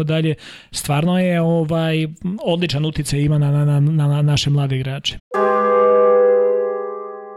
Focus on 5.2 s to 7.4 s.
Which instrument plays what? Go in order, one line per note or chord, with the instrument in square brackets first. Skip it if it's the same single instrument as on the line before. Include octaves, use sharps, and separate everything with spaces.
[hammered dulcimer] G#3 G4 G#4 [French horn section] B4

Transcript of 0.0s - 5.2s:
dalje. Stvarno je ovaj odličan uticaj ima na, na, na, na naše mlade igrače.